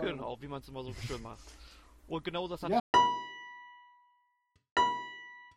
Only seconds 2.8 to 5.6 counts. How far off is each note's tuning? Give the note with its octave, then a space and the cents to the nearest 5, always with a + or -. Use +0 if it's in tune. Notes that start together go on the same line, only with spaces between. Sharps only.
B5 -20
B5 -20